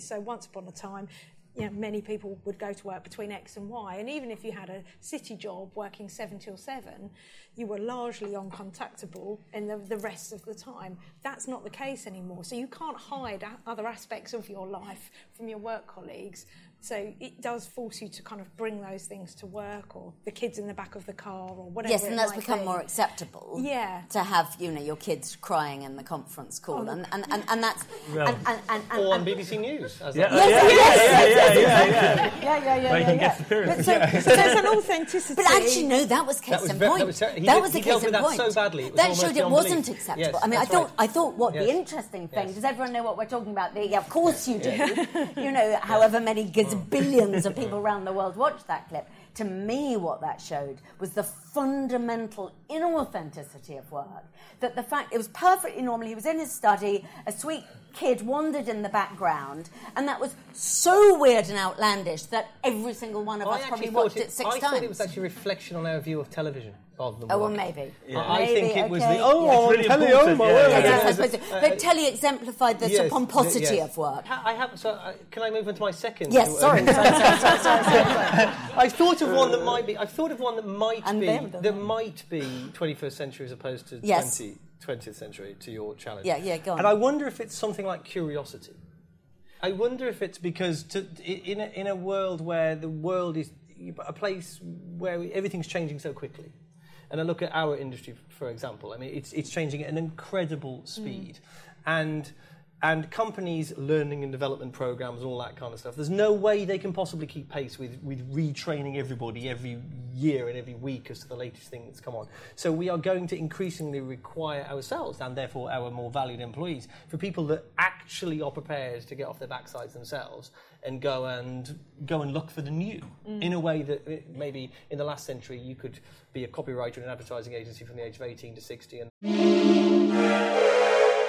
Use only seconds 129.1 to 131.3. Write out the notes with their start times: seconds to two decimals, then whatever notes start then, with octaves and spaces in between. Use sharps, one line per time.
129.21 G#3 D4 E4 F4
130.05 A#4 D5 E5 F5 G5 G#5
130.49 A4 B4 C#5 D#5 F5 G5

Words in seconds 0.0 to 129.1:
So once upon a time, you know, many people would go to work between X and Y. And even if you had a city job working seven till seven, you were largely uncontactable in the, the rest of the time. That's not the case anymore. So you can't hide other aspects of your life from your work colleagues. So it does force you to kind of bring those things to work or the kids in the back of the car or whatever. Yes, and that's become be. more acceptable. Yeah. To have, you know, your kids crying in the conference call. Oh, and, and, and, and that's. Well, and, and, and, and, or on BBC News. As yeah, yes, yeah, yes, yes, yeah, yeah, yeah, yeah, yeah, yeah. Making guest appearance. So, so there's an authenticity. But actually, no, that was case in point. That was, that was the case in point. so badly. that showed it wasn't acceptable. I mean, I thought, I thought what the interesting thing, does everyone know what we're talking about? Yeah, of course you do. You know, however many gazillions of people around the world watched that clip. To me, what that showed was the fundamental inauthenticity of work. That the fact it was perfectly normal. He was in his study, a sweet kid wandered in the background, and that was so weird and outlandish that every single one of us probably watched it, it six I times. I thought it was actually a reflection on our view of television rather than. Oh, well, maybe. Yeah. I maybe, think it okay. was the oh, yeah. really telly, oh my word. Yeah, yes, I. Uh, but telly exemplified the yes, pomposity the, yes. of work. I have. So, uh, can I move on to my second? Yes. sorry. sorry, sorry, sorry, sorry, I thought of one that might be. I thought of one that might and be that might be 21st century as opposed to yes. 20, 20th century to your challenge. Yeah, yeah, go on. And I wonder if it's something like curiosity. I wonder if it's because to, in, a, in a world where the world is a place where everything's changing so quickly. And I look at our industry, for example. I mean, it's, it's changing at an incredible speed. Mm. And and companies learning and development programs and all that kind of stuff. There's no way they can possibly keep pace with, with retraining everybody every year and every week as to the latest thing that's come on. So we are going to increasingly require ourselves and therefore our more valued employees for people that actually are prepared to get off their backsides themselves and go and go and look for the new mm. in a way that eh, maybe in the last century you could be a copywriter in an advertising agency from the age of 18 to 60 and